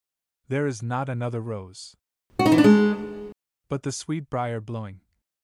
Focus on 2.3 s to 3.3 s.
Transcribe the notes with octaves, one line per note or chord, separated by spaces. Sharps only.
F#4
D#4
E3
D4
G#3